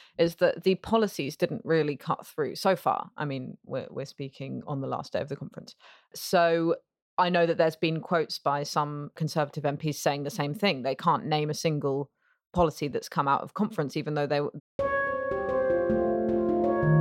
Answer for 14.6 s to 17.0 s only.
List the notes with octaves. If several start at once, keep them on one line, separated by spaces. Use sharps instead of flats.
C#5
C5
G4
C5
F4
A3
F4
D#4
C#5
D#3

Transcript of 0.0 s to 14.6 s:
is that the policies didn't really cut through so far. I mean, we're we're speaking on the last day of the conference, so I know that there's been quotes by some Conservative MPs saying the same thing. They can't name a single policy that's come out of conference, even though they,